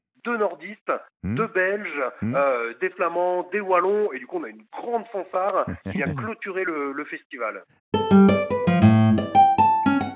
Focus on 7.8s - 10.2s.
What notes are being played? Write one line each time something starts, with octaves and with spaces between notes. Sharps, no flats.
A4
G3
D5
B4
F3
A2
D5
G5
A5
C#4
F#5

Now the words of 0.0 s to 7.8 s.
de nordistes, Hmm. de belges, Hmm. des flamands, des wallons. Et du coup, on a une grande fanfare qui vient clôturer le, le festival.